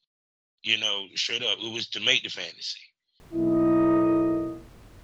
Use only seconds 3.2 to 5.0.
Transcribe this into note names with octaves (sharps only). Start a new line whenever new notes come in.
B1 A#3 E4 D#5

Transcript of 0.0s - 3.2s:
You know, straight up, it was to make the fantasy